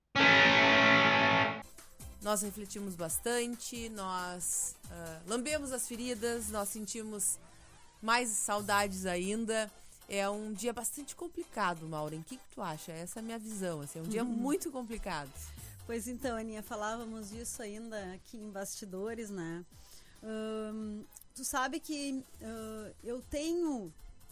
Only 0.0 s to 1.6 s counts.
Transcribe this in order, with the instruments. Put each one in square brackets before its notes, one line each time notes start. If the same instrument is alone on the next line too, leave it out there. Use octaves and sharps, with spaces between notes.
[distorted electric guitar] A3 C#4